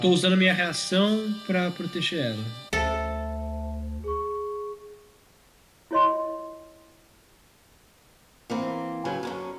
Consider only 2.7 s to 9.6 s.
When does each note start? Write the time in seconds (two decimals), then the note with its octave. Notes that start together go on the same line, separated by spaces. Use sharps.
2.73 D2 A4 C5 E5 A5
4.04 G#4 C#6
5.91 E4 F4 C#5 D#5 C6
8.50 E3 A#3 C4
9.05 C#3 F#3 B4 G#5
9.23 F#2 D3 C#4